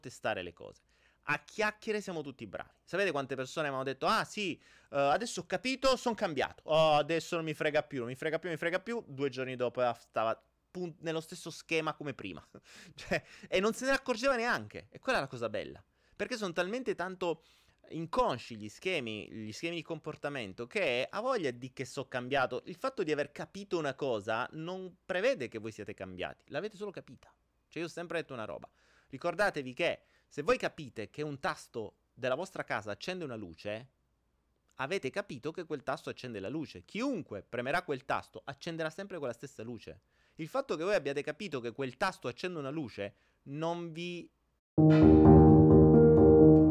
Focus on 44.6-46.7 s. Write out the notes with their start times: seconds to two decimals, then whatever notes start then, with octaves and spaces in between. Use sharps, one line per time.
44.78 D#3
45.02 D#2
45.25 D#2
45.47 D#2
45.70 D#2
45.94 A#3
46.17 D#2
46.40 D#3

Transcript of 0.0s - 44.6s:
testare le cose. A chiacchiere siamo tutti bravi. Sapete quante persone mi hanno detto: Ah, sì, uh, adesso ho capito, sono cambiato. Oh, adesso non mi frega più, non mi frega più, non mi frega più. Due giorni dopo stava pun- nello stesso schema come prima. cioè, e non se ne accorgeva neanche. E quella è la cosa bella. Perché sono talmente tanto inconsci gli schemi, gli schemi di comportamento che ha voglia di che so cambiato. Il fatto di aver capito una cosa non prevede che voi siate cambiati, l'avete solo capita. Cioè io ho sempre detto una roba. Ricordatevi che se voi capite che un tasto della vostra casa accende una luce, avete capito che quel tasto accende la luce. Chiunque premerà quel tasto accenderà sempre quella stessa luce. Il fatto che voi abbiate capito che quel tasto accende una luce, non vi...